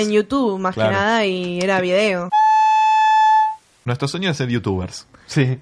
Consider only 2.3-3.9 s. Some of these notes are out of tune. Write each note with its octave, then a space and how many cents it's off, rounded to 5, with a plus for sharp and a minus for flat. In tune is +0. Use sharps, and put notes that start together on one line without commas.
A5 -20